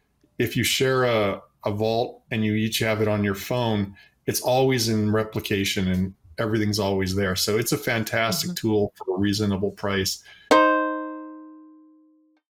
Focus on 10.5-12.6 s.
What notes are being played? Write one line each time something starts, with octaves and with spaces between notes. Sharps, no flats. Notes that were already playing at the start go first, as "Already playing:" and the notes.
D#4 C5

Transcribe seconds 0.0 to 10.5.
if you share a, a vault and you each have it on your phone, it's always in replication and everything's always there. So it's a fantastic mm-hmm. tool for a reasonable price.